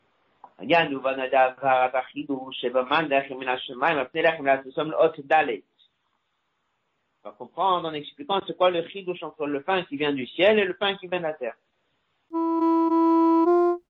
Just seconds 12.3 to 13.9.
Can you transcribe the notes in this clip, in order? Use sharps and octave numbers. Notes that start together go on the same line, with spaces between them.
E4
E4
E4
F4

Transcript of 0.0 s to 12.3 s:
On va comprendre en expliquant c'est quoi le chidouche entre le pain qui vient du ciel et le pain qui vient de la terre.